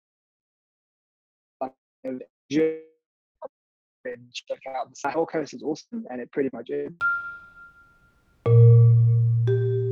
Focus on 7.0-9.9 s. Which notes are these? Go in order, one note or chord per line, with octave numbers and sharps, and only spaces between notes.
F6
A#2
G4